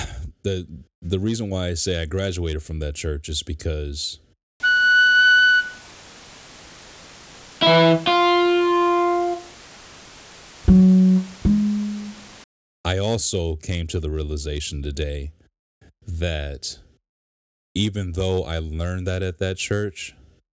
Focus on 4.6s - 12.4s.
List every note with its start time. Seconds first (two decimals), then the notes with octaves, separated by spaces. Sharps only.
4.63 F#6
7.62 E3 E4
8.07 F4
10.68 F#3
11.45 G#3